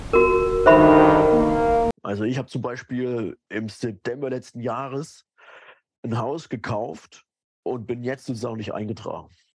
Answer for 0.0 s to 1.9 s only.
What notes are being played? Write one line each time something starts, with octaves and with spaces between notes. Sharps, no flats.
F#4 A#4
D2 G2 D#3 C5 E5 B5
A#3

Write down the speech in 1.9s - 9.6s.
Also ich habe zum Beispiel im September letzten Jahres ein Haus gekauft und bin jetzt sozusagen nicht eingetragen.